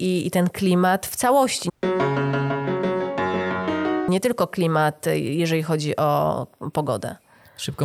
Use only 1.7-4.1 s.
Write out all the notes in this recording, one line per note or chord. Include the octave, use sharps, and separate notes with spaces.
F#3
C#3
C#3
C#3
C#3
F#3
F#3
C#4
F#2
F#3
F#2
D#4
F#4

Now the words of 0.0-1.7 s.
i, i ten klimat w całości,